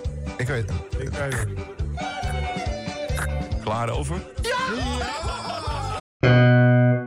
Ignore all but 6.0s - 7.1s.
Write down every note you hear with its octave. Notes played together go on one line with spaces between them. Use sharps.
B2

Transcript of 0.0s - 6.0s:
Ik weet het. Ik weet het. Klaar over? Je